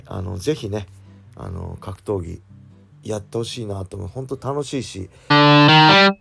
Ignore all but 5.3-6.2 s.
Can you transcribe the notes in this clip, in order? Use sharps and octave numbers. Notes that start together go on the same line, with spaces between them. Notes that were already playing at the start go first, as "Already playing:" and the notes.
Already playing: D3
D#3
G3